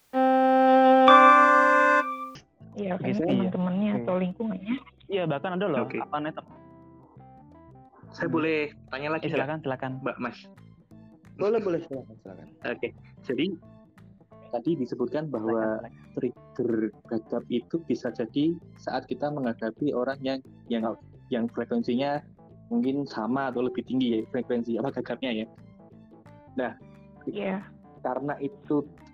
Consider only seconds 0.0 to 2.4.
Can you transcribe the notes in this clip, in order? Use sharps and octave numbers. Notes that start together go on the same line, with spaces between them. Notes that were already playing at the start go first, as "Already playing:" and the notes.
C4
D4 C5 D6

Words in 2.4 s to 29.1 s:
Iya, kan teman-temannya atau lingkungannya Iya bahkan ada loh okay. apa net. Saya boleh tanya lagi? Eh, silakan silakan. Mbak Mas. Boleh boleh silakan silakan. Oke okay. jadi tadi disebutkan bahwa trigger gagap itu bisa jadi saat kita menghadapi orang yang yang yang frekuensinya mungkin sama atau lebih tinggi ya frekuensi apa gagapnya ya. Nah, Iya. karena itu